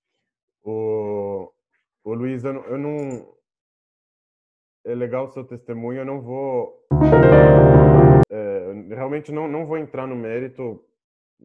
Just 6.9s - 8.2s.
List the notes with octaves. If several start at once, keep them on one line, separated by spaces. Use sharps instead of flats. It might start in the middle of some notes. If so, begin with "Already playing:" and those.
D2
D#4
C3 F3 A#4
C5
D2 D5
C3 F3
D2
C3 F3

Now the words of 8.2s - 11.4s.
É, realmente não, não vou entrar no mérito